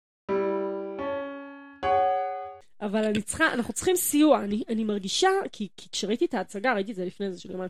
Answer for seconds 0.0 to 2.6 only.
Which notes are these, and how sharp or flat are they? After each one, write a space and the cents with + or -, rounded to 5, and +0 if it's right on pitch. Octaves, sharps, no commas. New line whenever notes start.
G3 +0 E4 +0
C#4 +10 A5 -15
G#4 -30 C#5 +0 F#5 +10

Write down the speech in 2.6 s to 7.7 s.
אבל אני צריכה, אנחנו צריכים סיוע. אני, אני מרגישה, כי, כי כשראיתי את ההצגה, ראיתי את זה לפני איזה של יומיים